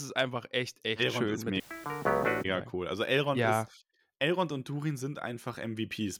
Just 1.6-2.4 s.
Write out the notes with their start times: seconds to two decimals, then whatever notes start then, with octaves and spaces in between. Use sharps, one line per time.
1.71 E4
1.86 D3 A#4
2.05 C#2 F#3 B3 G4
2.24 A1 A3 D4 F#4 B4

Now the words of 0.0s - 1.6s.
ist einfach echt, echt Elrond schön. ist mit den